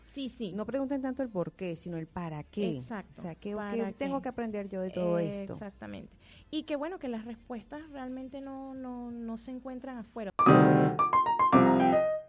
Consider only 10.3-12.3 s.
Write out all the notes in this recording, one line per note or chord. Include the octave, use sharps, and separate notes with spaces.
D6
D2 C3 D#3 G3 D#6
D6
C6
A#5
C6
C2 C3 F3 D6
A#5
G5
D#5